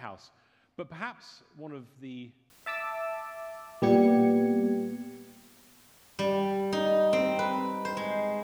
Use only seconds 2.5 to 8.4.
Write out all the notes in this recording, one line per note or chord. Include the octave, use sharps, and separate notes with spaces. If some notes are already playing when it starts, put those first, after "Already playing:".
E5 A5 D6 E6
A#2 G3 B3 G4 G#6 C#7
G3
D#4
C4
B4
C5
G#3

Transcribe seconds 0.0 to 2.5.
House. But perhaps one of the